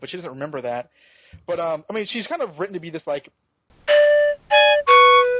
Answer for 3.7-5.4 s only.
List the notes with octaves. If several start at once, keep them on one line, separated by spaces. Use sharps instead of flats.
D5
D5 G#5
B4 C#6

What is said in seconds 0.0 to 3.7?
But she doesn't remember that. But um, I mean, she's kind of written to be this like